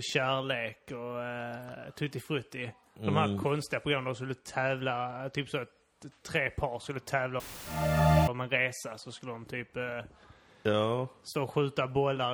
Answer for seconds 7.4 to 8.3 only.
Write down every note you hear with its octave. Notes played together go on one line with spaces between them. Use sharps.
D#2 D5 D#5 F5 A5